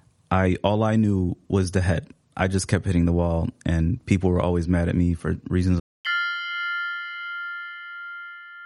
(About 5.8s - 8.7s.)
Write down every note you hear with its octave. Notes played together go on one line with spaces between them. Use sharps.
F6 A6 B6 C7 F#7 G7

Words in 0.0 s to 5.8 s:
I, all I knew was the head. I just kept hitting the wall and people were always mad at me for reasons